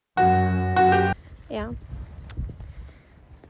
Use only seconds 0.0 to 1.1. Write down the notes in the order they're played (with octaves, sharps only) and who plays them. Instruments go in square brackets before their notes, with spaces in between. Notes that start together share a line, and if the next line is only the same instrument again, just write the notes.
[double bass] F#2 [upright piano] F#4
[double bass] F#2 [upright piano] F#4
[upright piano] G4